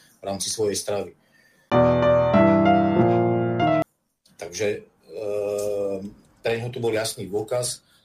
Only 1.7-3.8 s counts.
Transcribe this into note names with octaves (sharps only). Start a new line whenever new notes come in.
E2 B2 D5
D5
G2 E3 E5
F5
A#2 F3
D#3 F5
E5